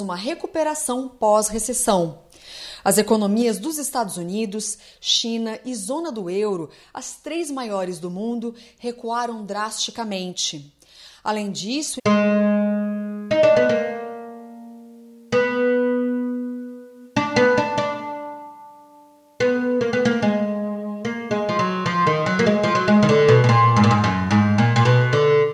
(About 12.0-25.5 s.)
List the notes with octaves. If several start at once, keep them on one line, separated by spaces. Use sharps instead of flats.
G#3
D#4
D4
B3
A#3
B3
D4
B3
D4
D4
B3
A#3
B3
A#3
G#3
A#3
G#3
F3
F#3
F3
D#3
F#3
A#3
G#3
F3
F#3
G#3
D#3
D3
B2
B2
A#2
G#2
A#2
G#2
F#2
G#2
A#2
A#2
B2
D3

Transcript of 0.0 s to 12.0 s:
uma recuperação pós-recessão. As economias dos Estados Unidos, China e zona do euro, as três maiores do mundo, recuaram drasticamente. Além disso,